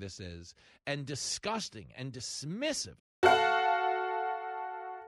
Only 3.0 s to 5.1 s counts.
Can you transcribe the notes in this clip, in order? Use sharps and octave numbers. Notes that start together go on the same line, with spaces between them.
F#4 A4 F5 F#5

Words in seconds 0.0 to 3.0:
this is and disgusting and dismissive